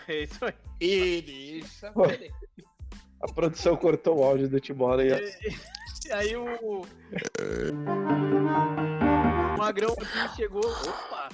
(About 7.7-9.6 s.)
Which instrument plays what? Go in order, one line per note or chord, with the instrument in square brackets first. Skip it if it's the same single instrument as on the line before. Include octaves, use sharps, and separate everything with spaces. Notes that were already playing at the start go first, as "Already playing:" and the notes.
Already playing: [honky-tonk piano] D3
[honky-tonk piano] G3 [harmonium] F4
[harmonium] D#4
[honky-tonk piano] D3 [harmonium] F4
[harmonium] G4
[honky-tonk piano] D3 [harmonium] G4
[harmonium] D#4
[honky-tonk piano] D#3
D#3
[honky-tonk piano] D#2 [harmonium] D4
[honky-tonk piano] D#2
[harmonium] F4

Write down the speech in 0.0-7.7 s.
é isso aí. E deixa. Pô. A produção cortou o áudio do aí. ó. E aí o, o